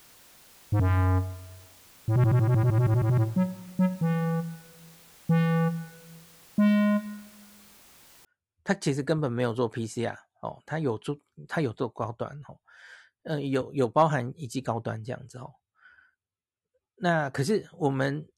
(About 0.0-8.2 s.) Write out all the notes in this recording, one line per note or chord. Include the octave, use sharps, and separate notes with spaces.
G#2
F#2
A2
B2
A2
B2
A2
B2
A2
B2
A2
B2
A2
B2
A2
B2
A2
F#3
F#3
E3
E3
G#3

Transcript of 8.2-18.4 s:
他其实根本没有做 PCR 哦，他有做 他有做高端哦，嗯，有有包含一季高端这样子哦。那可是我们。